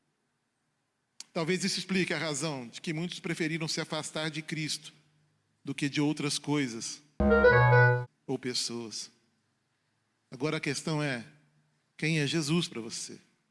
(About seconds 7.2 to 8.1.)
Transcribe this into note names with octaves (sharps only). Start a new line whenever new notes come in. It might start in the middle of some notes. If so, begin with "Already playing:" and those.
Already playing: C#2
A#4
B4
B2 C#5
B4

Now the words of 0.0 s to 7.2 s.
Talvez isso explique a razão de que muitos preferiram se afastar de Cristo do que de outras coisas